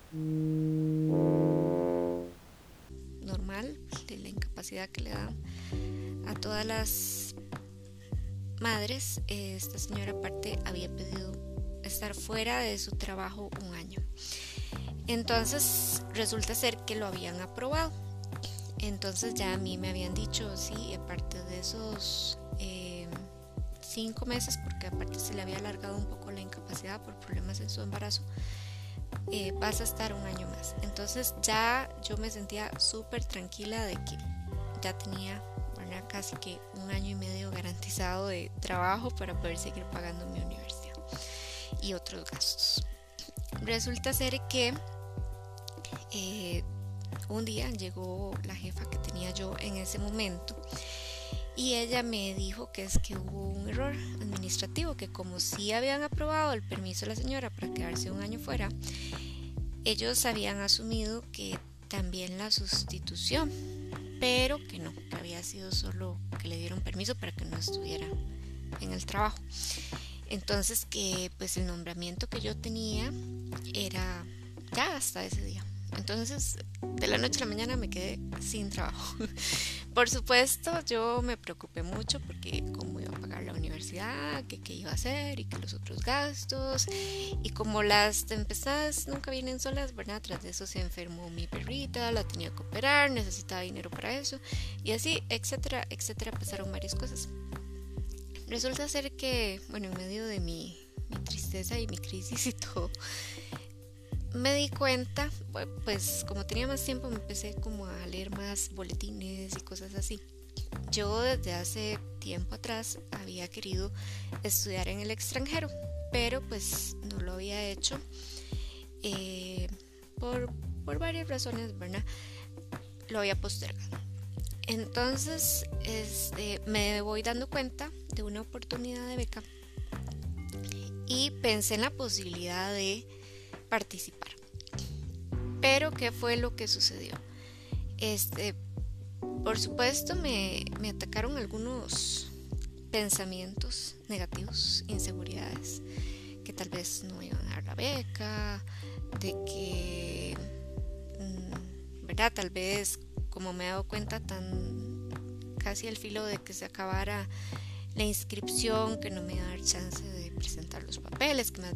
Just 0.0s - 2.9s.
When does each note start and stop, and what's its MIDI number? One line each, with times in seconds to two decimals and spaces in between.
0.14 1.91 51
1.10 2.30 41